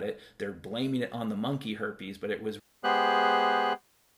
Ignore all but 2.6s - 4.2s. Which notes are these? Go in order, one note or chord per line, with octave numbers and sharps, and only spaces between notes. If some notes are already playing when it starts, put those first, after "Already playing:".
G#3 B3 G4 G#4 C5 F#6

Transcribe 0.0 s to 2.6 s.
it. They're blaming it on the monkey herpes, but it was